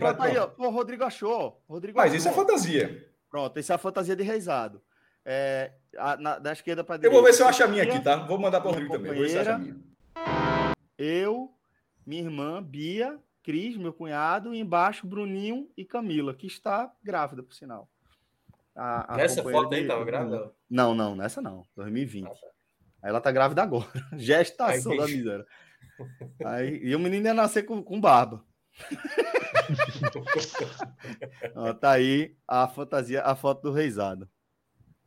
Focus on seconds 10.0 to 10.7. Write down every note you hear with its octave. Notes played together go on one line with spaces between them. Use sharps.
E4
D2 C3 E3 G#3 D#4 F4
E4
D#4